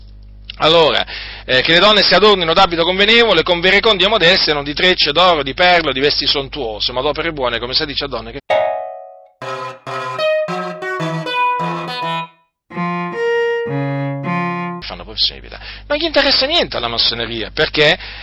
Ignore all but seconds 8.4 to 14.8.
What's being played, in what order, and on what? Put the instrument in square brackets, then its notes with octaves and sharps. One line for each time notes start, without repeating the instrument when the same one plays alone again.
[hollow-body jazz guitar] C#5 D#5 E5 F#5 G#5
[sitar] B2
B2
D#5
F3
F#4
D#3
B4
E2
B3
E3
[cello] F3
A#4
C#3
F3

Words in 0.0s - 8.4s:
allora, eh, che le donne si adornino d'abito convenevole, con vere condia modeste, non di trecce, d'oro, di perlo, di vesti sontuose, ma d'opere buone, come si dice a donne che